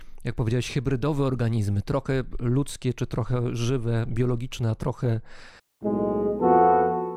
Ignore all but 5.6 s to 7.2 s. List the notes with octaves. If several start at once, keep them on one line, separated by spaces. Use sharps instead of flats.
B1 A2 G#3
F2 F3 B3 F#4 A4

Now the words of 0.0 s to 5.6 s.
jak powiedziałeś, hybrydowe organizmy, trochę ludzkie czy trochę żywe, biologiczne, a trochę